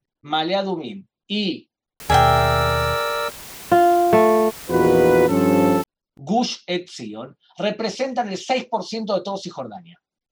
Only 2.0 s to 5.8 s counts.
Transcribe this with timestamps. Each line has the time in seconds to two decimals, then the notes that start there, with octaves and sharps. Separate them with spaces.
2.10 D#2 B2 G#4 A#4 D5 E5 G5 E6
3.72 F4
4.13 A3
4.69 A#1 E2 D#4 F4 F#4 B4
5.28 G2 F3 C#4 A4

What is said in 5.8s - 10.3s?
Gush Etzion, representan el 6% de todo Cisjordania.